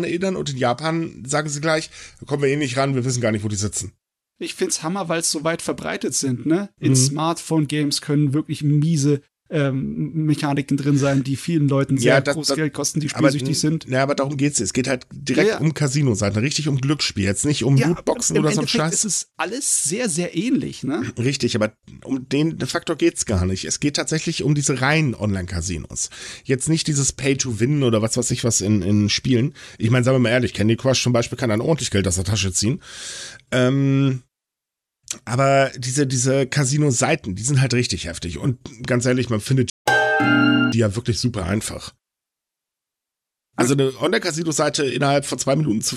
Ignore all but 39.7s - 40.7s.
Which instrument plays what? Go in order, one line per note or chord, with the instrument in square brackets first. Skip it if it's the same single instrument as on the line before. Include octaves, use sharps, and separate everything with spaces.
[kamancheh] A4 D#5 [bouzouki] G5
[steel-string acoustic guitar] B2 A3 [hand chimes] D4 [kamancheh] F6